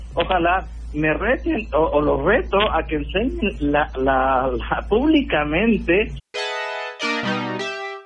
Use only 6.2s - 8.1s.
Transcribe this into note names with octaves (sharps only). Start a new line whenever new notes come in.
G#4 B4 D#5 E5 F#5 A5
A#3 D4 A#4 D5 D#5
B2 G3 D#4
G4 E5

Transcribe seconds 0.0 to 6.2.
ojalá me reten o, lo reto a que enseñen la, la, públicamente